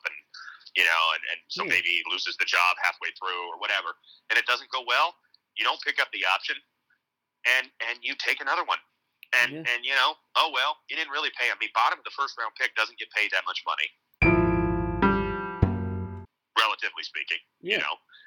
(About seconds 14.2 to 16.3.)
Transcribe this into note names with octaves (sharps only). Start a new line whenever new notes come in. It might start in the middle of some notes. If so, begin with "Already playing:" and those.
G#1 E2 A#2 F3 E4 D7
G3
F#2 A#3